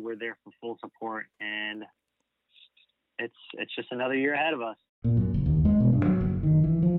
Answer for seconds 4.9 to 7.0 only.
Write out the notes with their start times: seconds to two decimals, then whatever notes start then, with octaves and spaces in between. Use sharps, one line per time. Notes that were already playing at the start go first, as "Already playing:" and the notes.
5.04 A#2
5.17 F#2
5.34 F#1
5.46 D#2
5.65 G#3
5.80 B2
5.93 G2
6.05 F#3
6.21 F#1
6.43 D#3
6.64 E3
6.82 F3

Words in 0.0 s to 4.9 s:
We're there for full support, and it's it's just another year ahead of us.